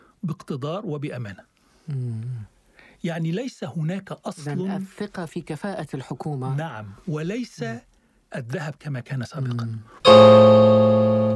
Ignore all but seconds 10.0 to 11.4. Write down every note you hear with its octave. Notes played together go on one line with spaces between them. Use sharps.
A2 F3 G#4 C5 C#5 D#6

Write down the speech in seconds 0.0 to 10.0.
باقتدار وبأمانة. مم. يعني ليس هناك أصل. الثقة في كفاءة الحكومة. نعم وليس الذهب كما كان سابقا.